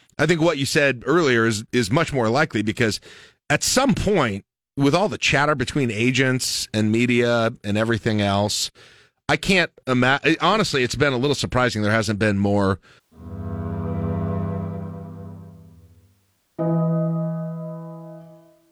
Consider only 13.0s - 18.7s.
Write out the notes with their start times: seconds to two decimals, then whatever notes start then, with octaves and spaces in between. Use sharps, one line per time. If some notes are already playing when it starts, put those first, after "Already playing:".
13.16 E2 G2
16.59 E3 D#5